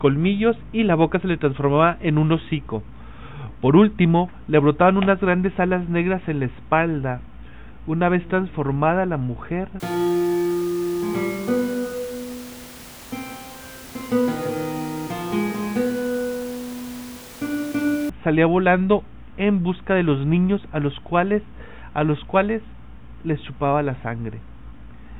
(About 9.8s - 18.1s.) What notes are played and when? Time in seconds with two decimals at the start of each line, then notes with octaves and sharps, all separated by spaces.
9.82 F3
11.02 G#3
11.15 G3
11.48 B3
13.12 C4
13.95 C4
14.11 B3
14.28 D#3
14.45 D#3
15.10 F3
15.32 G#3
15.54 G#3
15.76 B3
17.41 D4
17.74 D4